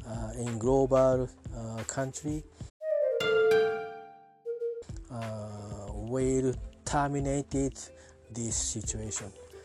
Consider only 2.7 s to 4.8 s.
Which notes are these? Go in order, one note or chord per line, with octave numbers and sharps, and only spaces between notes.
D#5
D5
C5
A#4
A4 F5
G5
A#4
A#4